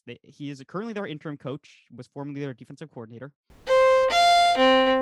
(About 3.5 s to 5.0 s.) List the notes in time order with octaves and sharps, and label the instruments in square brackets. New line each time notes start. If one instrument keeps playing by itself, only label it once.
[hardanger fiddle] C5
F5
C4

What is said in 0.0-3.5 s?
They, he is currently their interim coach, was formerly their defensive coordinator.